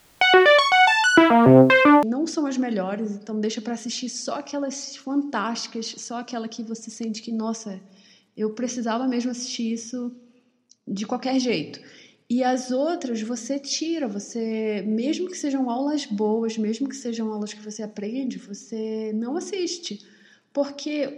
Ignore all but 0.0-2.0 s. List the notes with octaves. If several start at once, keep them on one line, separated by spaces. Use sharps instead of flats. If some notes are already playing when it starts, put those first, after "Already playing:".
F#5
F#4
D5
C#6
F#5
A5
F#6
E4
A#3
C3
C5
D4